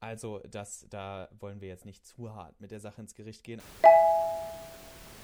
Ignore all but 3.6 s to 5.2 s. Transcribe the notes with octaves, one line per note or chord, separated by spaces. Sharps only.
E5 G#5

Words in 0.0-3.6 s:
Also, das, da wollen wir jetzt nicht zu hart mit der Sache ins Gericht gehen.